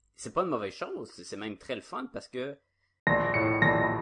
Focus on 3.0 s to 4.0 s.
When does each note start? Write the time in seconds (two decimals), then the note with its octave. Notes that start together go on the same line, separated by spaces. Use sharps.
3.07 A#1 A#6
3.34 A2 C#7
3.62 A#1 A#6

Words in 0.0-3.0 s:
c'est pas une mauvaise chose, c'est même très le fun parce que